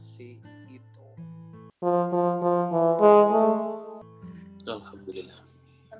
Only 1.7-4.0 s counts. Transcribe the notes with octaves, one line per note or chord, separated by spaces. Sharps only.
F3
F3
F3
E3
G#3
A3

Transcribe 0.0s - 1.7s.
sih gitu.